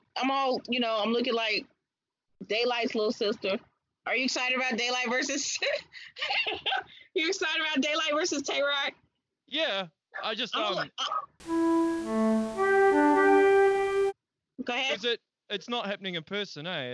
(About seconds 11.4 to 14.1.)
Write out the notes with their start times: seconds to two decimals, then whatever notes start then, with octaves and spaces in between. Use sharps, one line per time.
11.46 E4
11.99 A3
12.56 G4
12.92 D4
13.15 G4
13.69 G4